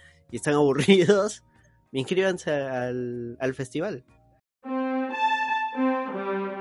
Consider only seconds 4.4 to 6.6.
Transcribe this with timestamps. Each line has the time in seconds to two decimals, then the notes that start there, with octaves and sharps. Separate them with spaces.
4.64 C4
5.13 A5
5.76 C4
6.14 G3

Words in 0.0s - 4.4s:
y están aburridos, inscríbanse al, al festival.